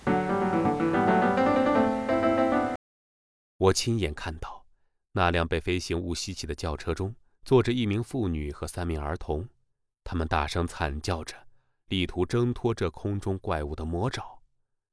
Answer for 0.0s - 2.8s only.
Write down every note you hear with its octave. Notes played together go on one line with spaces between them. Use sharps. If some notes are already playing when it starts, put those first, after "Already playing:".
D3 F#3
G3
F#3
E3
D3
E3
G3 B3
F#3 A3
G3 B3
C4
D4
C4
D4
A3 C4
C4 E4
C4 E4
C4 E4
B3 D4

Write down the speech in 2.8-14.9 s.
我亲眼看到，那辆被飞行物吸起的轿车中坐着一名妇女和三名儿童，他们大声惨叫着，力图挣脱这空中怪物的魔爪。